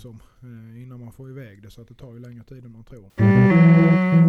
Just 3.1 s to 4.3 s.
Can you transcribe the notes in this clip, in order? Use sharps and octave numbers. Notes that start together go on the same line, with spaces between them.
A2 G3
B2
E3 F#3
E3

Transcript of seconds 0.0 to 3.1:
som. Eh, innan man får iväg det. Så att det tar ju längre tid än man tror.